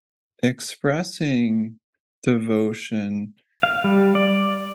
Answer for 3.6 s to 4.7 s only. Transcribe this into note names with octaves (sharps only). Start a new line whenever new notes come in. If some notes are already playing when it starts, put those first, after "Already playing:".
F5
G3
D5